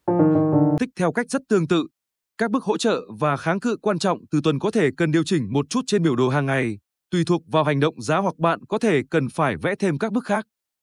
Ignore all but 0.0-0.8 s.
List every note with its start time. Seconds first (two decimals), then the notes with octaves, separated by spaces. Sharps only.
0.08 F3
0.19 D#3
0.35 D#3
0.52 D3